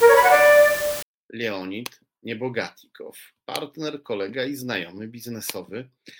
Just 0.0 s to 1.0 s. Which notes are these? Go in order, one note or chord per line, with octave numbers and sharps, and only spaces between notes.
A#4
C#5
B5
F#5
D5